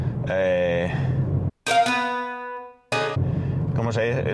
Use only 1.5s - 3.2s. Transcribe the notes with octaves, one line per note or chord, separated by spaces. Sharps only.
D#4 A#4 E5 F5
B3 B4
D3 F#3 D#4 G#4